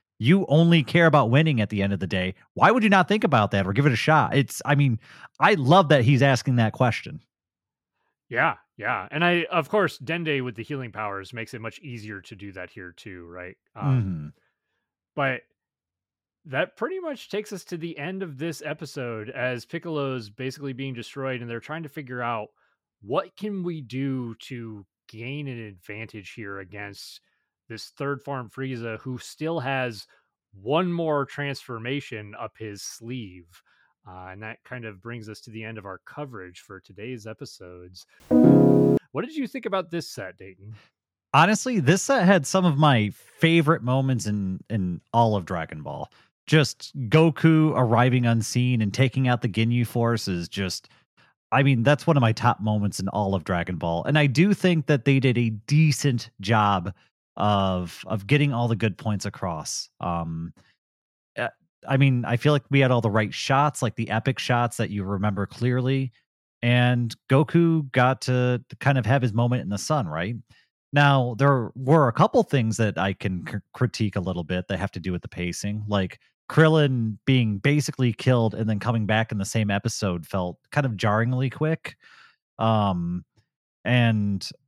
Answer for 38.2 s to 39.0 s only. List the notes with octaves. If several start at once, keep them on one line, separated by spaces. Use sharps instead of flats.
B3 D#4
C#3 F3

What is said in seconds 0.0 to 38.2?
you only care about winning at the end of the day. Why would you not think about that or give it a shot? It's, I mean, I love that he's asking that question. Yeah, yeah. And I of course Dende with the healing powers makes it much easier to do that here too, right? Um Mhm. but that pretty much takes us to the end of this episode as Piccolo's basically being destroyed and they're trying to figure out what can we do to gain an advantage here against this third form Frieza who still has one more transformation up his sleeve. Uh, and that kind of brings us to the end of our coverage for today's episodes.